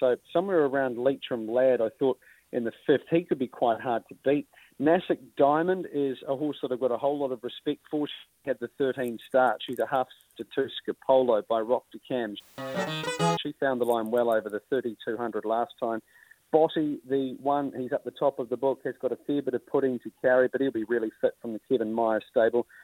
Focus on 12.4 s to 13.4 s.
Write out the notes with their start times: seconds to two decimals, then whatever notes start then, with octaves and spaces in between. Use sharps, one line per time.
12.58 C3
12.74 A#2 F#3 A4
12.87 D#3
13.03 A#4 B4
13.19 E3 G#4